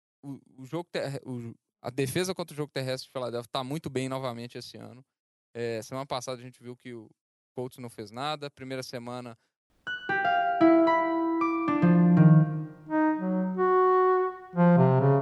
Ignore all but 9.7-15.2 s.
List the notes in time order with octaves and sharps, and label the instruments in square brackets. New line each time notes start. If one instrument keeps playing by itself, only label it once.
[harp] F#6
G4
F5
E4
B5
D6
D4
F3
D#3
[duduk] D#4
F#3
F#4
F3
C3
C#3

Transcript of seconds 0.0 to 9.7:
o, o jogo ter- o- a defesa contra o jogo terrestre de Filadélfia tá muito bem novamente esse ano. É, semana passada a gente viu que o Colts não fez nada. Primeira semana